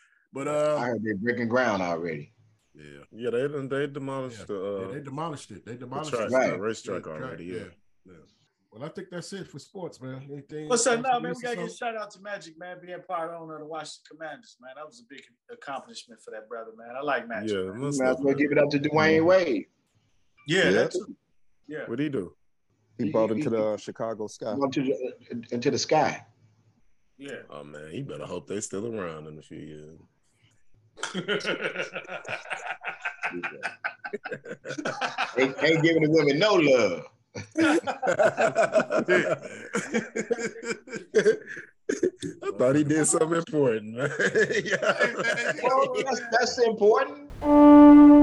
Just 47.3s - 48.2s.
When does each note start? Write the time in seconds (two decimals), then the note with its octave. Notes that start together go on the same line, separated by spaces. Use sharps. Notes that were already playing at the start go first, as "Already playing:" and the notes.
47.46 D4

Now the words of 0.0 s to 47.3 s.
But uh, I heard they're breaking ground already. yeah. Yeah, they they demolished Yeah. the, uh, yeah, they demolished it. They the demolished track, it. Right. the racetrack Yeah, already. track, Yeah. yeah. Well, I think that's it for sports, man. Anything? What's up else now, man? We gotta give something? shout out to Magic, man, being part owner of the Washington Commanders, man. That was a big accomplishment for that brother, man. I like Magic. Yeah, man. most Might as well definitely. give it up to Dwyane Wade. yeah, Yeah. that too. Yeah. What'd he do? He brought him to the Chicago Sky. Go to the, into the sky. Yeah. Oh man, he better hope they're still around in a few years. Ain't, ain't giving the women no love. I thought he did something important, man. Well, that's, that's important.